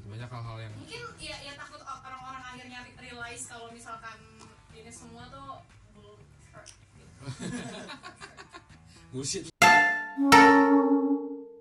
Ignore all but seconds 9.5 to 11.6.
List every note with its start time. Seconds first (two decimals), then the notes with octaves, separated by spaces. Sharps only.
9.62 F5 A5
10.17 C#4
10.32 A4 A#4